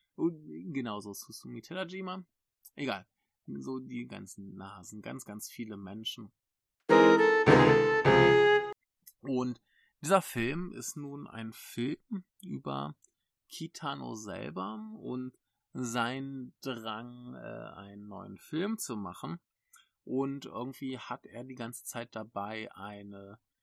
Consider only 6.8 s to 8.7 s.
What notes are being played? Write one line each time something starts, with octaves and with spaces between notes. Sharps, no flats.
E3 G#3 C4 D#4 G#4 A#4
A4
C#2 C3 D#3 G#3 B3 A4
G#4
A4
C#2 C3 F3 G#4